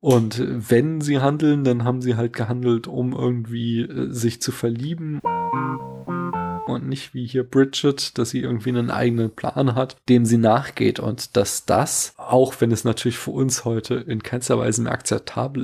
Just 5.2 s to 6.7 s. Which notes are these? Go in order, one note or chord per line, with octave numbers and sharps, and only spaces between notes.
F2 A#4
C3 D#3
C2
C3 F3
F2 A4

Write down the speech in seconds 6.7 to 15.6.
und nicht wie hier Bridget, dass sie irgendwie einen eigenen Plan hat, dem sie nachgeht. Und dass das, auch wenn es natürlich für uns heute in keinster Weise mehr akzeptabel